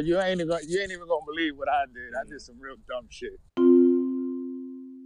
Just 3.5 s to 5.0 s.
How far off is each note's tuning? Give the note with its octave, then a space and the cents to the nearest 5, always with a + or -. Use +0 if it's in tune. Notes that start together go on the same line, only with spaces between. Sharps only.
C4 +0 F4 +10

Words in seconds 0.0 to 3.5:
You ain't even you ain't even gonna believe what I did. I did some real dumb shit.